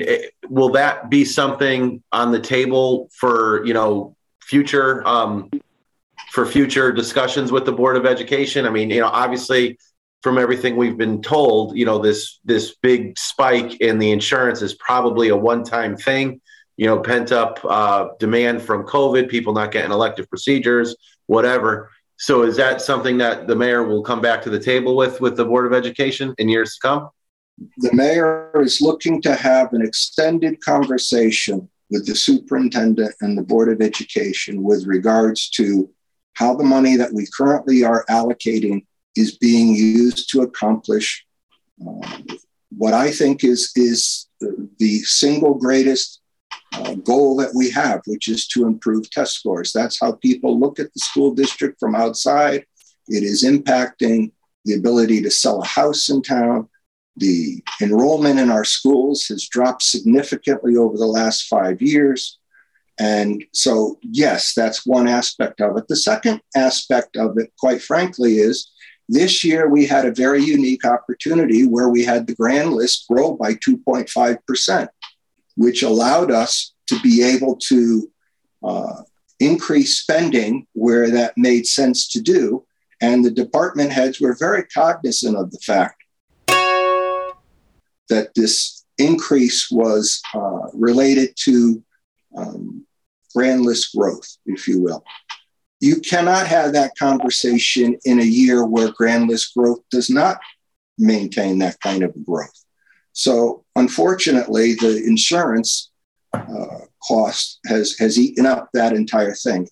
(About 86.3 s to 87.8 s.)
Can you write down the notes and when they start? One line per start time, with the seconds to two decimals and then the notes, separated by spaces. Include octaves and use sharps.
86.48 F#4 C#5